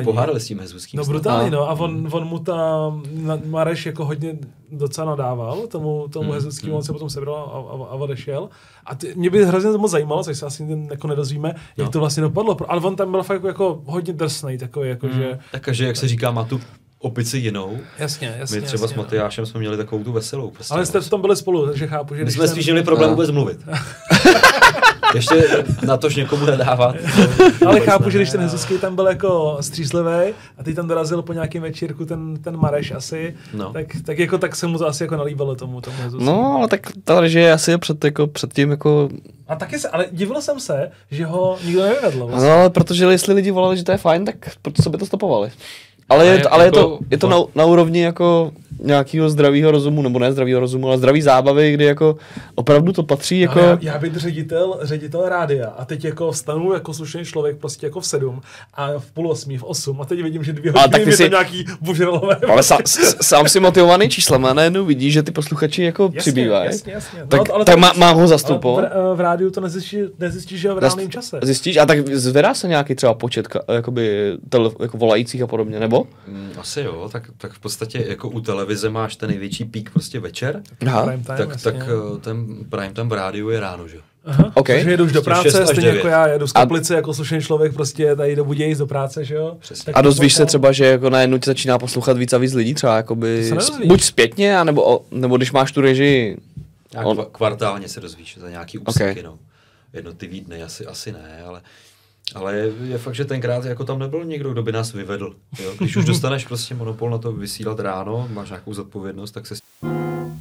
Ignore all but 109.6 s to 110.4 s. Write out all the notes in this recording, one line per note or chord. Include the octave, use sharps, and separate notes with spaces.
D#2 G#2 B3 F4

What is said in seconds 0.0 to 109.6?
pohádali s tím hezbuským. No brutálně, A. no. A on, on mu tam, Mareš jako hodně docela nadával tomu, tomu Hmm, Hezuckému, on se potom sebral a, a, a odešel. A ty, mě by hrozně to moc zajímalo, což se asi jako nedozvíme, jak No. to vlastně dopadlo. Ale on tam byl fakt jako, jako hodně drsnej, takový, jako že... Takže, jak se říká, má tu opici jinou. Jasně, jasně. My třeba jasně, s Matyášem jsme měli takovou tu veselou. Prostě, Ale jste no. v tom byli spolu, takže chápu, že My jsme spíš měli problém No. vůbec mluvit. Ještě na tož někomu nedávat. Ale Vůbec chápu, ne, že když ten Hezuský tam byl jako střízlivý a teď tam dorazil po nějakém večírku ten, ten Mareš asi, No. tak, tak, jako, tak se mu to asi jako nalíbilo tomu, tomu Hezuskému. No, ale tak ta režie asi je před, jako, před tím jako... A taky se, ale divil jsem se, že ho nikdo nevyvedl. Vlastně. No, ale protože jestli lidi volali, že to je fajn, tak proto by to stopovali. Ale, Ale je, ale je jako- to, je to na, na úrovni jako nějakého zdravého rozumu, nebo ne zdravého rozumu, ale zdravý zábavy, kdy jako opravdu to patří jako... Ale já, já být ředitel, ředitel rádia a teď jako vstanu jako slušný člověk prostě jako v sedm a v půl osmí, v osm a teď vidím, že dvě A tak hodiny ty je si- tam nějaký bužralové. Ale sám, s- sám si motivovaný číslem a najednou vidíš, že ty posluchači jako Jasně, přibývají. jasně, jasně. No, Tak, ale tak to- má, má ho ale zastupovat. v, v, rádiu to nezjistíš, nezjistíš že jo, v reálném čase. Zjistíš? A tak zvedá se nějaký třeba počet jakoby, tele, jako volajících a podobně, nebo? Mm, Asi jo, tak, tak v podstatě jako u televize máš ten největší pík prostě večer, Aha, Prime time, tak, jasně. tak eh, ten prime time v rádiu je ráno, že? Aha, OK. Takže jedu už do Prostě práce, 6 až stejně 9. jako já, jedu z A- kaplice jako slušný člověk, prostě tady do Budějic do práce, že jo? Přesně. Tak a dozvíš se třeba, že jako najednou ti začíná poslouchat víc a víc lidí, třeba jakoby, buď zpětně, anebo, nebo když máš tu režii, On- kvartálně se dozvíš za nějaký úseky, no. Jednotlivý dny asi, asi ne, ale, ale je, je, fakt, že tenkrát jako tam nebyl někdo, kdo by nás vyvedl. Jo? Když už dostaneš prostě monopol na to vysílat ráno, máš nějakou zodpovědnost, tak se s